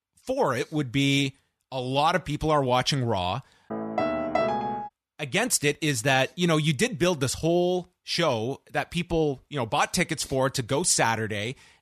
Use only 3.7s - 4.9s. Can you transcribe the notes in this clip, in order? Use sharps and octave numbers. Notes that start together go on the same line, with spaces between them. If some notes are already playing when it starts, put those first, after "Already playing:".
Already playing: A1 A2 E3 A3
E1 D#2 D#3 E5
C#2 B2 A3 E5
G#5
G#5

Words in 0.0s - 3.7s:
for it would be a lot of people are watching Raw.